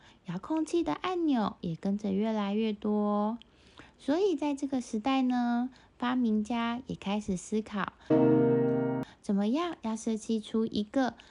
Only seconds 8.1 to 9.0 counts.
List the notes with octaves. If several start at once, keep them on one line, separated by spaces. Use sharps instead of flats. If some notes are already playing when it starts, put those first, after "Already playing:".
Already playing: C3 D#3 A#3 D#4 A#4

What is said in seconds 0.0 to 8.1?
遥控器的按钮也跟着越来越多。所以在这个时代呢，发明家也开始思考，